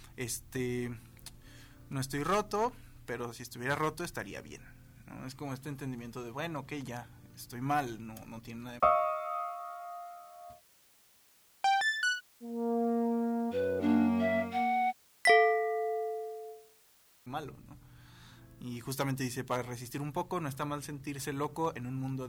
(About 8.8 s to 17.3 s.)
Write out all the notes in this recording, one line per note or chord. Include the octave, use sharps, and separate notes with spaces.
D#5 F5 C#6 D#6 E6
G5
A6
F#6
A#3
F#2 B4
A#3 D4
E5
F#5
A4 F5 B6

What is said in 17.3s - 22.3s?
malo, ¿no? Y justamente dice, para resistir un poco, no está mal sentirse loco en un mundo